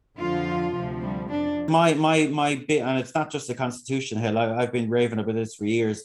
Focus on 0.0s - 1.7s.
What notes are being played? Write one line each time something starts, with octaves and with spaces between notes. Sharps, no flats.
F2 D3 F3 F4
D2 C3 F3
G3
F2 F3 D4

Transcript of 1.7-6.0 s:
my my my bit, and it's not just the Constitution Hill. I, I've been raving about this for years.